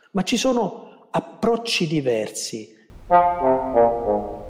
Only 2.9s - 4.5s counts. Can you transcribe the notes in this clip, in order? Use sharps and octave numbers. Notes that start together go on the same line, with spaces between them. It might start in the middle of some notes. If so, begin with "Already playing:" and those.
F3
C3
A#2
G#2